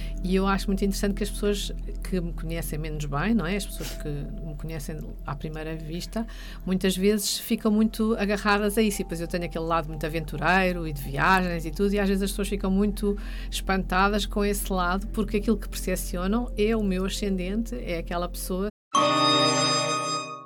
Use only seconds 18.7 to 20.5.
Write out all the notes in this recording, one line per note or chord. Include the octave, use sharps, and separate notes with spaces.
C3 D#3 D4 C#6 D#6